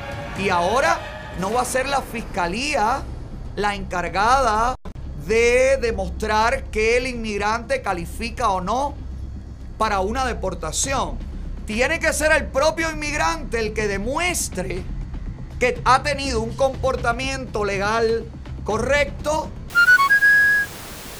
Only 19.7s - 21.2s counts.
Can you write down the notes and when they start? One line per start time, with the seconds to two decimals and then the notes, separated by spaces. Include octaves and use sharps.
19.75 F6
19.87 F#6
19.98 C#6
20.10 G#6
20.21 G#6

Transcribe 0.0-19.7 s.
Y ahora no va a ser la fiscalía la encargada de demostrar que el inmigrante califica o no para una deportación. Tiene que ser el propio inmigrante el que demuestre que ha tenido un comportamiento legal correcto,